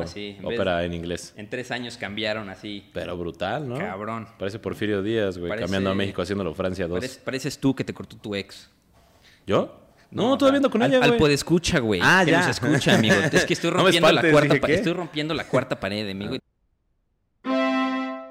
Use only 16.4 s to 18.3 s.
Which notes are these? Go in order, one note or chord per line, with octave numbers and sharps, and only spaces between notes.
C4 E5